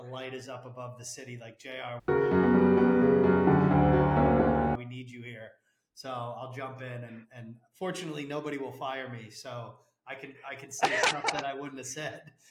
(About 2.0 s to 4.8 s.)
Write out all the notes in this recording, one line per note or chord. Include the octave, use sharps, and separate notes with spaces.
C#3 F#4 A#4
F#2
B3
G3
F#2 B3
C#3
F#2
D3
D2
F#3
D2 A#3 C#4
D3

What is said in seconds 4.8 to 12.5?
We need you here so I'll jump in and, and fortunately nobody will fire me. So I can I can say stuff that I wouldn't have said